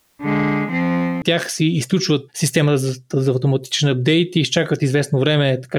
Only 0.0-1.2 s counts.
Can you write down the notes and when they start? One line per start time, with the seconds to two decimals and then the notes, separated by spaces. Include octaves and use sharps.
0.21 D3 G#3
0.68 F3 C4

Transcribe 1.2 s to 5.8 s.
тях си изключват системата за, за автоматичен апдейт и изчакват известно време, така